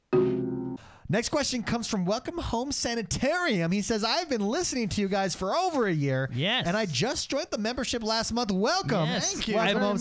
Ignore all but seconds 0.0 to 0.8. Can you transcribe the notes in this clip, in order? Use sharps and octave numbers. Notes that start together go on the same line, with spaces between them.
C#2 C3 F3 F#4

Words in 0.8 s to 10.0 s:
Next question comes from Welcome Home Sanitarium. He says, "I've been listening to you guys for over a year. Yes. and I just joined the membership last month. Welcome, Yes. Thank you Welcome very Home much.